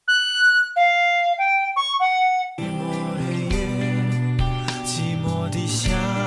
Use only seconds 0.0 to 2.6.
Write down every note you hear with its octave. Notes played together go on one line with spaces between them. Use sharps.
F#6
F5
G5
C#6
F#5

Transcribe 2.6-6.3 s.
寞，寂寞地想